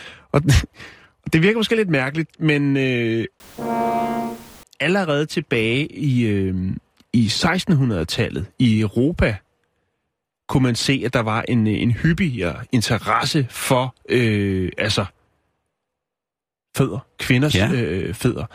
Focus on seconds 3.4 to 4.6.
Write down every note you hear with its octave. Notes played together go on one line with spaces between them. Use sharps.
D2 A#2 A#3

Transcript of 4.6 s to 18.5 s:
allerede tilbage i, øh, i 1600-tallet i Europa, kunne man se, at der var en, øh, en hyppigere interesse for øh, altså fødder, kvinders ja. Øh, fødder.